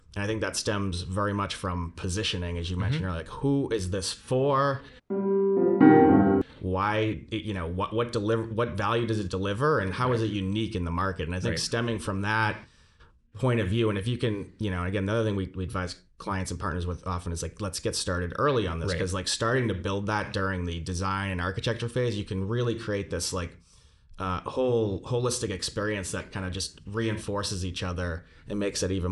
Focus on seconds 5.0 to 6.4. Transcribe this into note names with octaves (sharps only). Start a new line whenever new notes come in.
G3
F3
G3
D#3
F2
G2